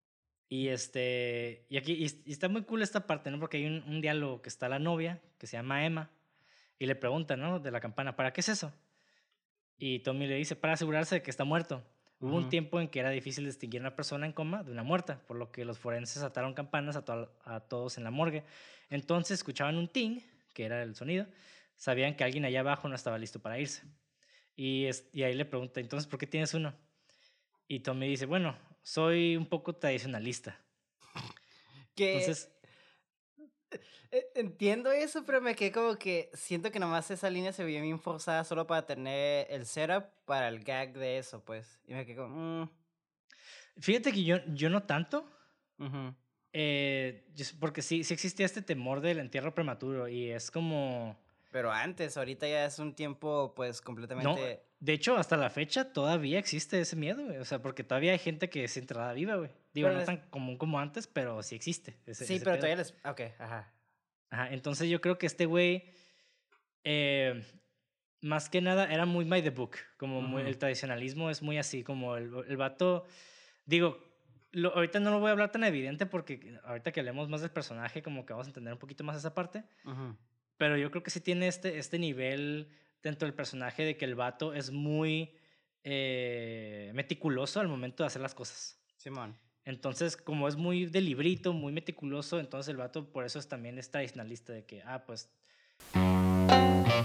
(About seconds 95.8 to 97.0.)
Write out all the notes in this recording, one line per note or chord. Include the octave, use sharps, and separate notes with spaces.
F#2
F#3 C4
A#2 D5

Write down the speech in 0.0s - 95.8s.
Y este, y aquí, y, y está muy cool esta parte, ¿no? Porque hay un, un diálogo que está la novia, que se llama Emma, y le pregunta, ¿no? De la campana, ¿para qué es eso? Y Tommy le dice, para asegurarse de que está muerto. Hubo un tiempo en que era difícil distinguir una persona en coma de una muerta, por lo que los forenses ataron campanas a, to- a todos en la morgue. Entonces escuchaban un ting, que era el sonido, sabían que alguien allá abajo no estaba listo para irse. Y, es- y ahí le pregunta, entonces, ¿por qué tienes uno? Y Tommy dice, bueno, soy un poco tradicionalista. Que... Entonces, Entiendo eso, pero me quedé como que siento que nomás esa línea se vio bien forzada solo para tener el setup para el gag de eso, pues. Y me quedé como, mm, fíjate que yo, yo no tanto, eh, porque sí, sí existía este temor del entierro prematuro y es como... Pero antes, ahorita ya es un tiempo, pues, No, completamente... de hecho, hasta la fecha todavía existe ese miedo, güey. O sea, porque todavía hay gente que es enterrada viva, güey. Digo, Pero no es- tan común como antes, pero sí existe. ese- sí, ese pero pedo. todavía les... Ok, ajá. Ajá, entonces yo creo que este güey, eh, más que nada, era muy by the book. Como muy- el tradicionalismo es muy así, como el, el vato, digo, lo- ahorita no lo voy a hablar tan evidente porque ahorita que hablemos más del personaje, como que vamos a entender un poquito más esa parte. Ujú. Pero yo creo que sí tiene este, este nivel dentro del personaje de que el vato es muy eh, meticuloso al momento de hacer las cosas. Simón. Entonces, como es muy de librito, muy meticuloso, entonces el vato por eso es, también es tradicionalista de que, ah, pues,